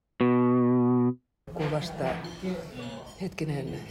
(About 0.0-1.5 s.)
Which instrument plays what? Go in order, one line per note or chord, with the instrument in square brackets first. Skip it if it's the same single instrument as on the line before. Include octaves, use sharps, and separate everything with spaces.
[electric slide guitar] B2